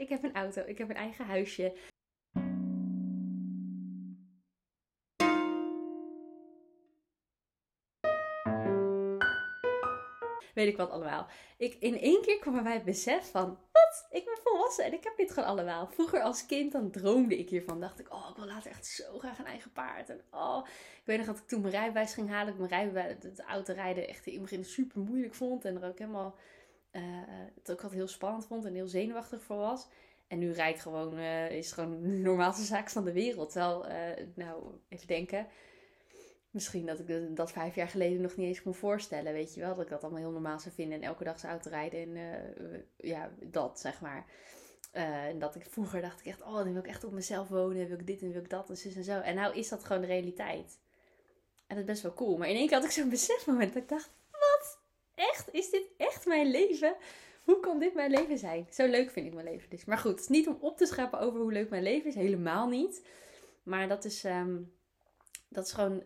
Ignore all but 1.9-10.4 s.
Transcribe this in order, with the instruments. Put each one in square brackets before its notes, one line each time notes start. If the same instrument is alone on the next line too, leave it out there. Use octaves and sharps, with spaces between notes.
[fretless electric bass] F#3 B3 C#4
[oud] D#4 F4
[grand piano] D#5
A2
G3
F#6
B4
D#6
A#4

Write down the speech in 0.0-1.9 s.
Ik heb een auto. Ik heb een eigen huisje.